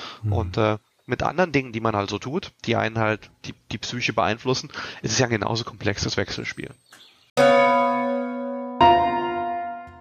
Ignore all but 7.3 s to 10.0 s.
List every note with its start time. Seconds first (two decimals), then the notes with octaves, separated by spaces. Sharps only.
7.37 B3 C#5 F5
8.81 F4 A#5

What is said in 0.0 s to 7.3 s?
Mhm. Und äh, mit anderen Dingen, die man halt so tut, die einen halt die, die Psyche beeinflussen, ist es ja ein genauso komplexes Wechselspiel.